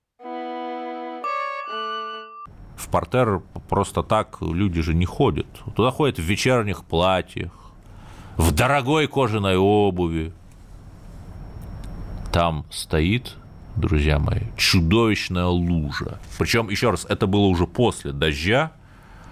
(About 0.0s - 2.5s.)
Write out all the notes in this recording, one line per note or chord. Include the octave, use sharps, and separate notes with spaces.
B3 E4
C#5 D5 D6
A3 F#6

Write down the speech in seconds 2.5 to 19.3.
в портер просто так люди же не ходят. Туда ходят в вечерних платьях, в дорогой кожаной обуви. Там стоит, друзья мои, чудовищная лужа. Причем, еще раз, это было уже после дождя,